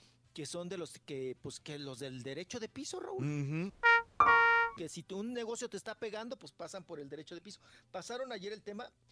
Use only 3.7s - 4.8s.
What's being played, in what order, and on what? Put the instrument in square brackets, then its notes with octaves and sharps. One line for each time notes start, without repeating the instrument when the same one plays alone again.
[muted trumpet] A#4
[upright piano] D6
[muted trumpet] A#4 [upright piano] C#6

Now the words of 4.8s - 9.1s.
Que si un negocio te está pegando, pues pasan por el derecho de piso. Pasaron ayer el tema